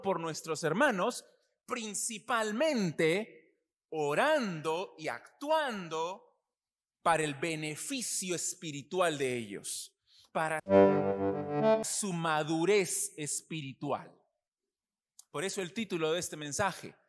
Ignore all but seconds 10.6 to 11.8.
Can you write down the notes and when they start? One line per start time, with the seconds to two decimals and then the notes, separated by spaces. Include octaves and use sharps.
10.69 G2 G3
10.84 D3
11.00 G2
11.15 G2
11.30 D3
11.45 D3
11.60 A3